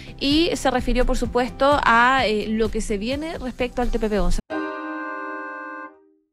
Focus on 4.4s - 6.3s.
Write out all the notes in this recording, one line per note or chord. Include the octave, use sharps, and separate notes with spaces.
D4 D#4 G4 C5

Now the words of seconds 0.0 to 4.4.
y se refirió, por supuesto, a eh, lo que se viene respecto al TPP-11.